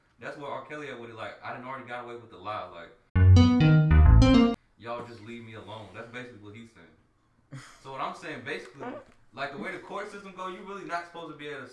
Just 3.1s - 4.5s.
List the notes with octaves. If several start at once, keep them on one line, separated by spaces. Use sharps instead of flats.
F#2
B3
D#3
D#2
A1
C4
A#3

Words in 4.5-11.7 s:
y'all just leave me alone. That's basically what he's saying. So what I'm saying, basically, uh. like the way the court system go, you really not supposed to be able to